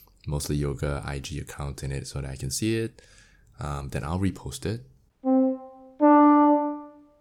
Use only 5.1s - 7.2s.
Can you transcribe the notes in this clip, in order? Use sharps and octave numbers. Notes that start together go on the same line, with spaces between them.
C4
D4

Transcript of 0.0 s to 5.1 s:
mostly yoga IG account in it so that I can see it. Um, then I'll repost it.